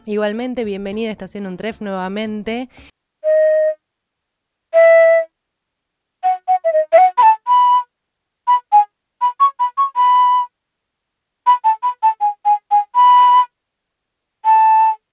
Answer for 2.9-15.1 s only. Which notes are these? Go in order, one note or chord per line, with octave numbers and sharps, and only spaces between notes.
D#5
E5
F#5
F#5
E5
D#5
E5
F#5
B5
A5
B5
B5
G#5
B5
C#6
B5
C#6
B5
B5
A5
B5
A5
G#5
G#5
G#5
B5
A5